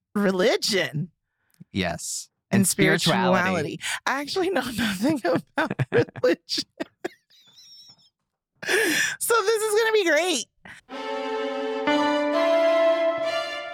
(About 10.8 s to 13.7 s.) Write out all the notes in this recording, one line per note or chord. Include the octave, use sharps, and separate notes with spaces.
C4 C#4 A4
D4 D5 B5
E4 F4 E5 C6
D5 F5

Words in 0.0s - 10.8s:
religion Yes. and, spirituality. I actually know nothing about religion. So this is going to be great.